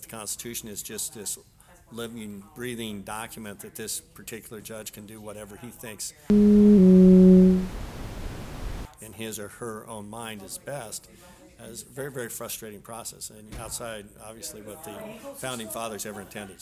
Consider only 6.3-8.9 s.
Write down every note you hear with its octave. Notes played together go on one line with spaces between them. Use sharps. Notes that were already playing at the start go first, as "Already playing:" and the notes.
Already playing: G#3
F#3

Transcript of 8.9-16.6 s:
in his or her own mind is best. It's a very, very frustrating process, and outside, obviously, what the founding fathers ever intended.